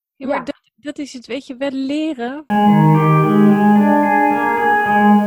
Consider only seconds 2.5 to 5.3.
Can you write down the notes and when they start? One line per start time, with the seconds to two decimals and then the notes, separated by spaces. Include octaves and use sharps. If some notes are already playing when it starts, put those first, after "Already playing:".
Already playing: G#3
2.67 D#3
2.95 G4
3.22 G#3
3.49 G#3
3.76 D4
4.03 G#4
4.31 A#3
4.57 G#4
4.86 G#3